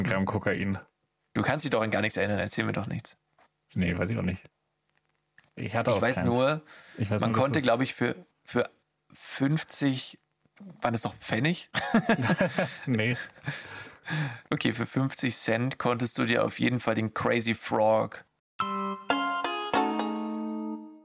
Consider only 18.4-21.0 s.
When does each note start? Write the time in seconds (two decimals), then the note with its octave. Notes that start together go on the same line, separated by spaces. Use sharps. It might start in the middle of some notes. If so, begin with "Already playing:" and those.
18.60 G3 C6 E6
19.10 C#4 F5 C6
19.44 F4 G#4
19.73 A3 C#4 D#4 F#4 A4
19.99 G#4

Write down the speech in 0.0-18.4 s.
Gramm Kokain? Du kannst dich doch an gar nichts erinnern, erzähl mir doch nichts. Nee, weiß ich auch nicht. Ich hatte Ich auch weiß keins. nur, Ich weiß man nur, konnte, glaube ich, für, für 50, waren es noch Pfennig? Nee, Okay, für 50 Cent konntest du dir auf jeden Fall den Crazy Frog